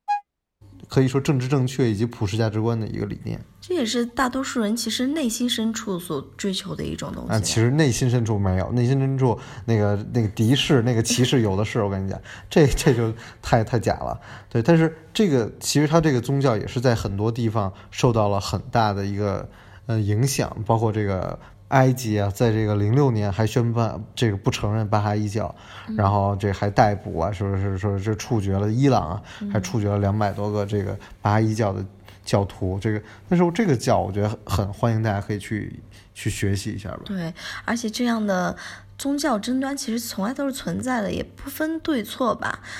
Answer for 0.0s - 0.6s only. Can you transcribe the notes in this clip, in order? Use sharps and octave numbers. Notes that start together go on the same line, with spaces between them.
G#5